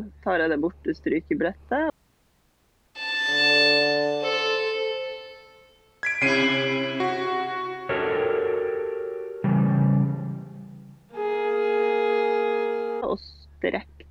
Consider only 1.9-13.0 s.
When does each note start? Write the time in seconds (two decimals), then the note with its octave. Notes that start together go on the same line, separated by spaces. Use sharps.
2.99 A5
3.29 D3
4.22 A4 C5
6.03 G#6 B6 D7
6.22 C3 E4 C7 D#7
7.00 F#4
7.89 F#4 G4 A4 A#4 C#5
9.44 C#3 E3 G3
11.15 A#3 G#4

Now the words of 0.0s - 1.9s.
tar jeg det bort til strykebrettet